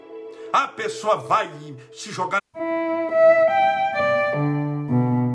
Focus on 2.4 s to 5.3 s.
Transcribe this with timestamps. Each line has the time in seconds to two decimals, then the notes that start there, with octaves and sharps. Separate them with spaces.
2.58 E4
3.12 E5
3.51 G5
3.95 D5
4.37 D3
4.89 B2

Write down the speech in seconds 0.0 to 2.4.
A pessoa vai se jogar